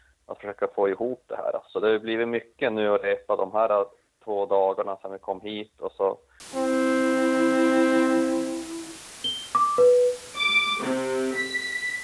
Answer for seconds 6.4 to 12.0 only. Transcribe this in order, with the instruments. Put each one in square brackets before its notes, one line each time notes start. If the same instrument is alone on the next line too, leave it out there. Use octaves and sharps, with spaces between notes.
[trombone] C4 [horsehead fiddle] E4
[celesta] G7
D6
B4
[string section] D6
C3
B6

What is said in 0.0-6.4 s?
Att försöka få ihop det här. Så det har blivit mycket nu att repa de här två dagarna sedan vi kom hit och så